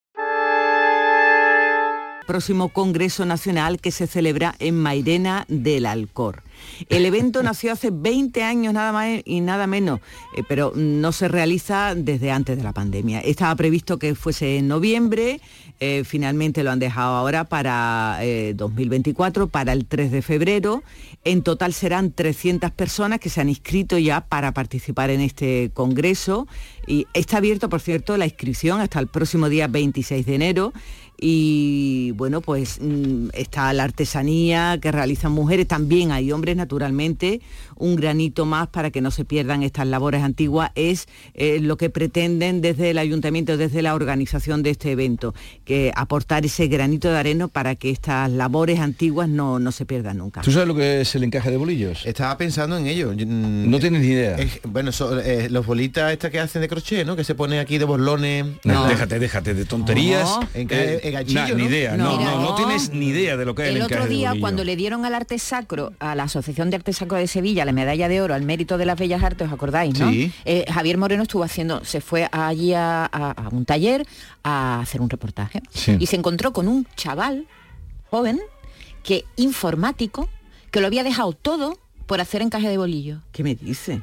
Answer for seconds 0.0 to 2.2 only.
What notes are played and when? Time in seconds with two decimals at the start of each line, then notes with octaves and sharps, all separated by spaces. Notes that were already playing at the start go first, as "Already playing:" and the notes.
0.18 D4 G#4 A4 G#5 A5